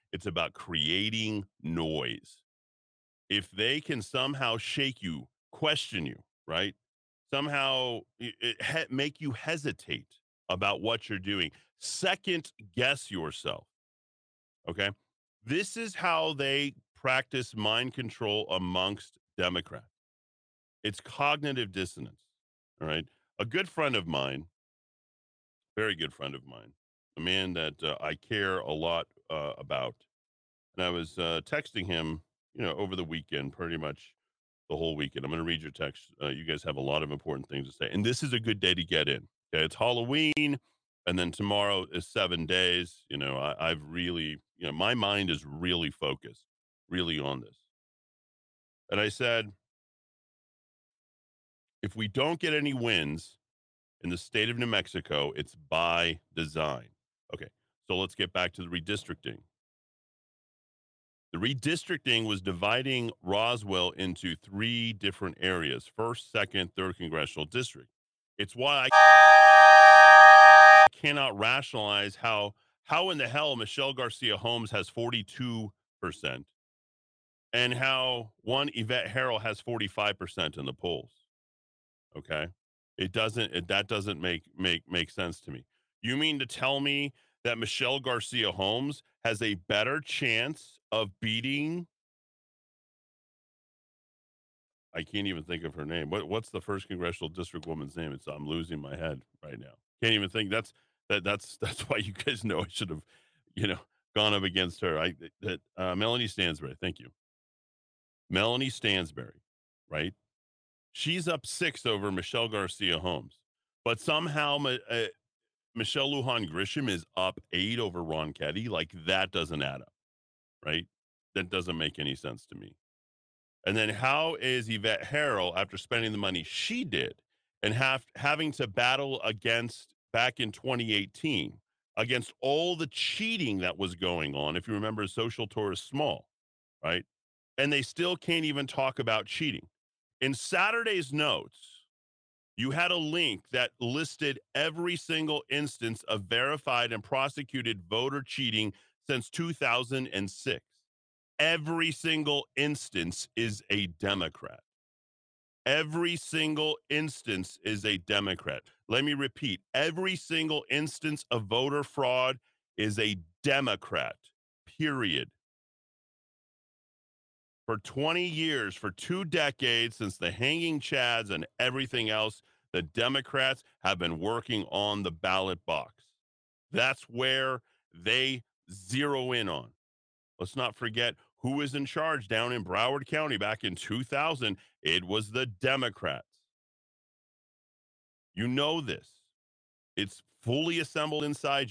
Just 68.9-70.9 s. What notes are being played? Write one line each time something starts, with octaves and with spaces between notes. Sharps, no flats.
D#5 G5 G#5 A#5 D6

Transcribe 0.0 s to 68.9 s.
It's about creating noise if they can somehow shake you, question you, right? Somehow it, it make you hesitate about what you're doing, second guess yourself. Okay. This is how they practice mind control amongst Democrats. It's cognitive dissonance. All right. A good friend of mine, very good friend of mine, a man that uh, I care a lot uh, about. And I was uh, texting him you know, over the weekend, pretty much the whole weekend. I'm going to read your text. Uh, you guys have a lot of important things to say. And this is a good day to get in. Okay. It's Halloween. And then tomorrow is seven days. You know, I, I've really, you know, my mind is really focused, really on this. And I said, if we don't get any wins in the state of New Mexico, it's by design. Okay. So let's get back to the redistricting. The redistricting was dividing Roswell into three different areas first, second, third congressional district. It's why I